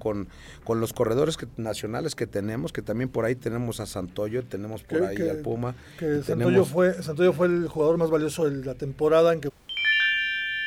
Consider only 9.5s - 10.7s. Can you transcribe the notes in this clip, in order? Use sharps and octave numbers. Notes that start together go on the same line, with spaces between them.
G7
D7
A6
F7
G6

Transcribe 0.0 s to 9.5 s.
con, con los corredores que- nacionales que tenemos, que también por ahí tenemos a Santoyo, tenemos por Que- ahí que- al Puma. Que Santoyo tenemos- fue, Santoyo fue el jugador más valioso de la temporada en que